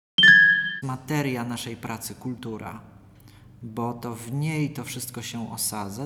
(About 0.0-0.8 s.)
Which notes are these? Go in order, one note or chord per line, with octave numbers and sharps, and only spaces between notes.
G#6 A6 G7